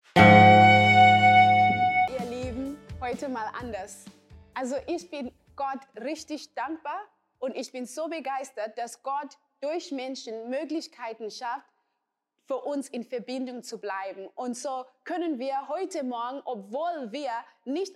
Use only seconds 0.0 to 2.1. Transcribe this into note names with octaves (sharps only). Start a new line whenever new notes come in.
G#2 F3 F#5